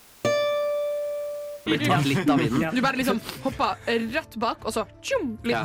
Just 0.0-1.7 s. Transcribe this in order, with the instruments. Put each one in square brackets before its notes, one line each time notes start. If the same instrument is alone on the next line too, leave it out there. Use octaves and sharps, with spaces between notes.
[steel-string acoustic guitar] D5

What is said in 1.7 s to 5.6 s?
blir tatt litt av vinden. Du bare liksom hopper rett bak, og så tjum, litt Ja.